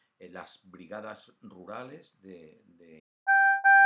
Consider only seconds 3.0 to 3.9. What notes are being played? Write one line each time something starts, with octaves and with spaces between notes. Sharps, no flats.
G5
G5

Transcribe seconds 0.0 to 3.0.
Eh, las brigadas rurales de,